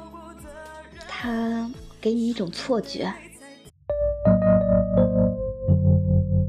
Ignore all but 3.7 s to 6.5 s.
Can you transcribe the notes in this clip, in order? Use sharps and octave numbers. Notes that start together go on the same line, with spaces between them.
A#1 D5
A2 F#3 A#3 D#5
D#5
A#1 D5
A2 F#3 A#3 C5
G1
F#2 D3 F#3
G1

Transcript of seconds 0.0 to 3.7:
他给你一种错觉，